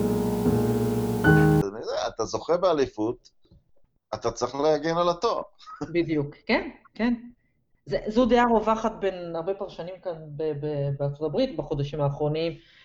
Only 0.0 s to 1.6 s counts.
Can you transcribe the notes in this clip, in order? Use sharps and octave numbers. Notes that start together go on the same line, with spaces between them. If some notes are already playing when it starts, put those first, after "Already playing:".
Already playing: B1 A#2 G#3
B1 A#2 G#3
D#2 D#3 G#3 F#6